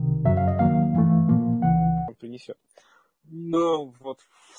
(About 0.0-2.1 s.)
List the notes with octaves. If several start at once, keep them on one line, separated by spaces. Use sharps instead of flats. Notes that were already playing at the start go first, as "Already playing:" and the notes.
Already playing: C2 C3 D#3
F#2 C#3 F#3 E5
F5
D#5
D#2 D#3 F#3 A#3 F5
G2 E3 A3
A#2 F3 A#3
C#2 C#3 E3 F#5